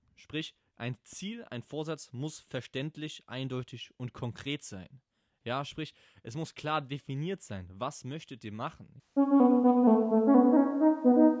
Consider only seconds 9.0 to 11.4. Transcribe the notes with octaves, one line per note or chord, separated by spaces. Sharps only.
C#4
C#4
B3
B3
B3
A3
A3
C#4
B3
D#4
C#4
D#4
B3
D#4